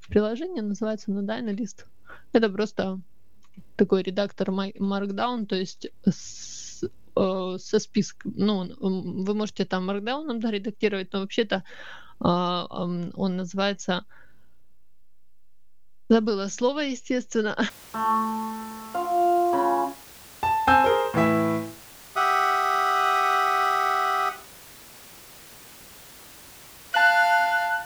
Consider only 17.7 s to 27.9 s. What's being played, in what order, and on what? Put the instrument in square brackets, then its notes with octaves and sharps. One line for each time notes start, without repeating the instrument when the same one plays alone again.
[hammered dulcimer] A3
F4 F5
C#3 B5
[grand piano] A5
C4 G#5 A5 E6 G6
G#4 A#4 C5
A2 E3 E4 E5
[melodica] G4 E5 F#5 D#6
[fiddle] F5 [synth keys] A5 F#6